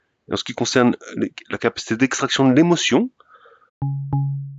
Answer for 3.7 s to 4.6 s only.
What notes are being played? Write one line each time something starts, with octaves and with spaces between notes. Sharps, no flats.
C#3
C#3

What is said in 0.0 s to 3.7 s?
en ce qui concerne la capacité d'extraction de l'émotion,